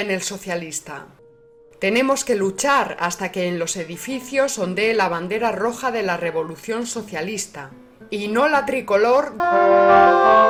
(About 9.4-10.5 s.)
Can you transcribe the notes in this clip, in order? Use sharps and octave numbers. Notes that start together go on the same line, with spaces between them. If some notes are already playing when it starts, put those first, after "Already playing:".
Already playing: F4
G3
F4
G4
C5
A3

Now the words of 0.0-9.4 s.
en El Socialista. Tenemos que luchar hasta que en los edificios ondee la bandera roja de la revolución socialista, y no la tricolor